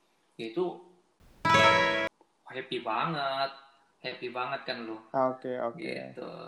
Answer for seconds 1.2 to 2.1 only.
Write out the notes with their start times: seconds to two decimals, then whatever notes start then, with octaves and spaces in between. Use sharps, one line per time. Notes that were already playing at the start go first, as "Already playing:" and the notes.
1.45 E4
1.49 B4
1.54 C#5
1.59 E5
1.64 A#4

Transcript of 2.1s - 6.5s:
happy banget happy banget kan lu oke oke gitu